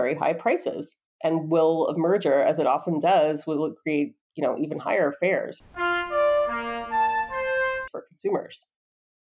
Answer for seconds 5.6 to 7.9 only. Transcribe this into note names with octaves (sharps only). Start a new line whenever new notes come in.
F4
D5
A#3
A5
C5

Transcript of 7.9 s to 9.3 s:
for consumers.